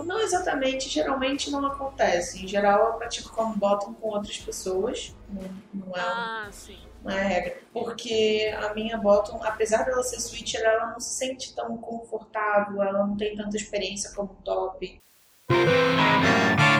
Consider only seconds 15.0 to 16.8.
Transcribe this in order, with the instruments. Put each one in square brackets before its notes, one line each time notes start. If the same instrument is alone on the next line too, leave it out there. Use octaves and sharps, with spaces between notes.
[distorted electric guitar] C2 A#4 [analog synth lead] F4 [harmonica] C5
[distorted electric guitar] E3 C4 [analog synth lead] B4
[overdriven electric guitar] D#3 G#3 [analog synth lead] B5
[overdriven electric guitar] F#2 A2 [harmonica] G3 A#3 [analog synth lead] A6
[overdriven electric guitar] A2 C#5 [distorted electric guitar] D3 [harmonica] F5 A5 D6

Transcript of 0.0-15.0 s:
não exatamente. Geralmente não acontece. Em geral, eu pratico como bottom com outras pessoas. Não, não é um Ah, sim. Não é regra. Porque a minha bottom, apesar dela ser switcher, ela não se sente tão confortável, ela não tem tanta experiência como top.